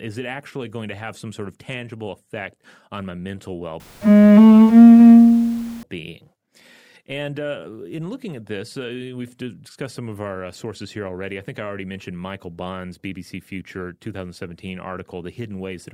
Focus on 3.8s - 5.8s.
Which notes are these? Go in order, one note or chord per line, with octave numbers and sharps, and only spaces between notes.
G#3
A3
A#3